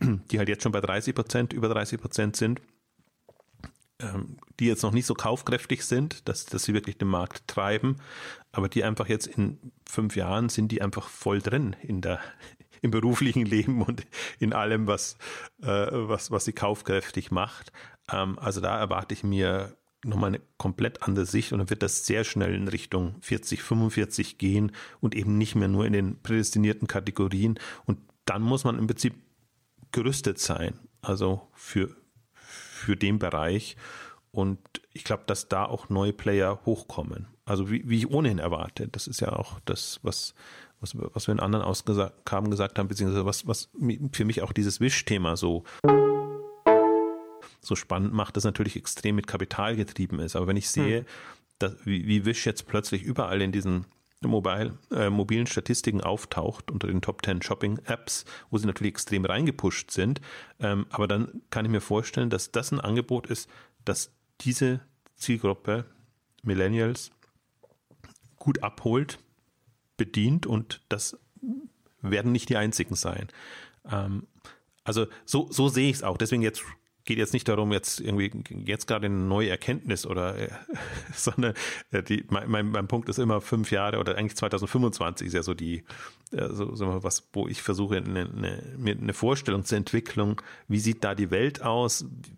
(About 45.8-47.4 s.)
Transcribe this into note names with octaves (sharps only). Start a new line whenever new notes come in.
D3 G#4
E4 A4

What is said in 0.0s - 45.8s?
die halt jetzt schon bei 30 Prozent, über 30 Prozent sind die jetzt noch nicht so kaufkräftig sind, dass, dass sie wirklich den Markt treiben, aber die einfach jetzt in fünf Jahren sind die einfach voll drin in der, im beruflichen Leben und in allem, was, äh, was, was sie kaufkräftig macht. Ähm, also da erwarte ich mir nochmal eine komplett andere Sicht und dann wird das sehr schnell in Richtung 40, 45 gehen und eben nicht mehr nur in den prädestinierten Kategorien. Und dann muss man im Prinzip gerüstet sein. Also für, für den Bereich. Und ich glaube, dass da auch neue Player hochkommen. Also wie, wie ich ohnehin erwarte. Das ist ja auch das, was, was, was wir in anderen Ausgaben gesagt haben, beziehungsweise was, was für mich auch dieses Wish-Thema so,